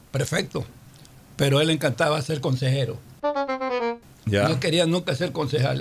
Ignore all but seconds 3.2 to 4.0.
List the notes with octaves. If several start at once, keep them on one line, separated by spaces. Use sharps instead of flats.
D4
C#4
C4
C4
B3
A#3